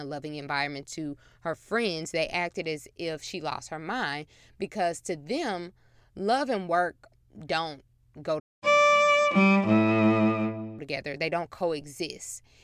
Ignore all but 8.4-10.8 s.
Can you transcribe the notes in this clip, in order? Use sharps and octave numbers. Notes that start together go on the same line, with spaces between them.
D5
G3
A2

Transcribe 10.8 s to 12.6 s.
together, they don't coexist.